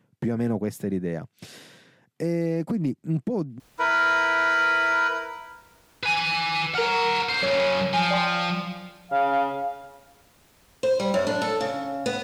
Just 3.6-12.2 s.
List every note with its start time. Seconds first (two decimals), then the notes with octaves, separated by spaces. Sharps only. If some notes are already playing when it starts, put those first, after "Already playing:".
3.79 E4 A#4 B4 B5
6.03 B4 G#5
6.75 A#4 F#5 A#5 F6
7.29 B1 C5
7.43 F#2 C#3 C#5
7.93 F3 G#5
8.11 D5 G5 C6
9.12 C#3 F5
10.83 C5
11.00 G3
11.14 F#2
11.27 D4
11.42 A4
11.61 C#3
12.06 B3